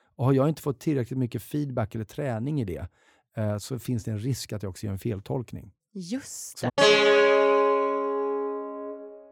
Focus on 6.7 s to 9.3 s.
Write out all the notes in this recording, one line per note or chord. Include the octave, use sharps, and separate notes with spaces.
G#3 C#4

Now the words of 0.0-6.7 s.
Och har jag inte fått tillräckligt mycket feedback eller träning i det, eh, så finns det en risk att jag också gör en feltolkning. Just Så det.